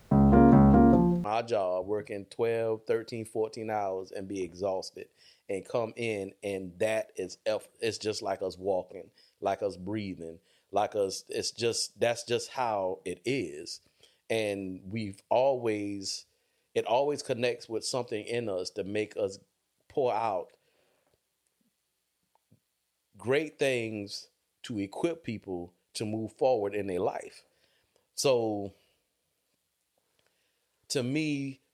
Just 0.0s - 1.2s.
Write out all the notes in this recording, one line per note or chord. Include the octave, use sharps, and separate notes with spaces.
C#2
C#3 A#3 F4
C#2
C#3 A#3 F4
F3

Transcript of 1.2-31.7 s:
our job, working 12, 13, 14 hours and be exhausted and come in and that is eff- it's just like us walking, like us breathing, like us it's just that's just how it is. And we've always it always connects with something in us to make us pour out great things to equip people to move forward in their life. So to me,